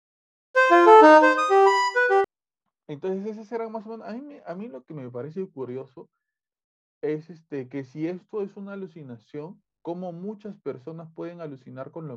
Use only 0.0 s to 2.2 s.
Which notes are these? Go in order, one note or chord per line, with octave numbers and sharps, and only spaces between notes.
C5
F4
A4
D#4
C5
D#6
G4
B5
B4
G4